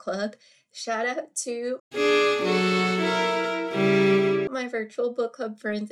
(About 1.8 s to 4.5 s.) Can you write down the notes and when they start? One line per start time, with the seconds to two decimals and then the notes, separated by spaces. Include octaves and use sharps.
1.95 D4 G#4
2.43 F#3 F#4 A4
3.02 E4 A#4
3.71 C#3 G3 E4